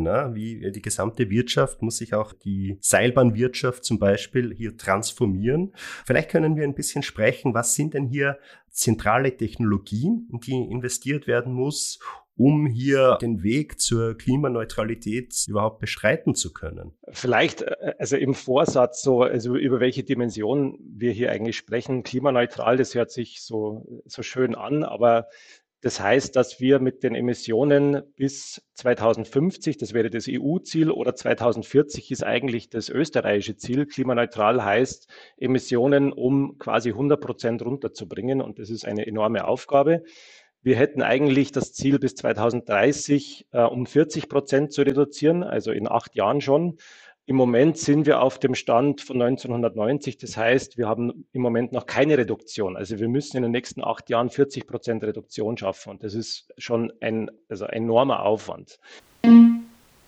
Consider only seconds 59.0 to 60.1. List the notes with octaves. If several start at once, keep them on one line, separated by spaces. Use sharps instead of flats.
A#3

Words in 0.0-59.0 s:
Ne? Wie die gesamte Wirtschaft muss sich auch die Seilbahnwirtschaft zum Beispiel hier transformieren. Vielleicht können wir ein bisschen sprechen, was sind denn hier zentrale Technologien, in die investiert werden muss, um hier den Weg zur Klimaneutralität überhaupt bestreiten zu können? Vielleicht, äh, also im Vorsatz so, also über welche Dimension wir hier eigentlich sprechen. Klimaneutral, das hört sich so, so schön an, aber das heißt, dass wir mit den Emissionen bis 2050, das wäre das EU-Ziel, oder 2040 ist eigentlich das österreichische Ziel. Klimaneutral heißt, Emissionen um quasi 100 Prozent runterzubringen. Und das ist eine enorme Aufgabe. Wir hätten eigentlich das Ziel bis 2030 äh, um 40 Prozent zu reduzieren, also in acht Jahren schon. Im Moment sind wir auf dem Stand von 1990. Das heißt, wir haben im Moment noch keine Reduktion. Also wir müssen in den nächsten acht Jahren 40 Prozent Reduktion schaffen. Und das ist schon ein also enormer Aufwand,